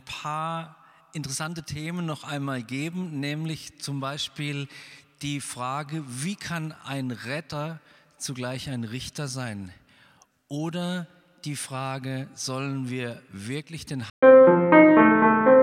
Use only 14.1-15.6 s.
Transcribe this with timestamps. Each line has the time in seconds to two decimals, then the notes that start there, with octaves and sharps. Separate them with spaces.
14.22 C4
14.47 F3
14.72 D#4
14.97 A3
15.22 A3
15.46 C4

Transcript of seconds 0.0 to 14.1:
paar interessante Themen noch einmal geben, nämlich zum Beispiel die Frage, wie kann ein Retter zugleich ein Richter sein? Oder die Frage, sollen wir wirklich den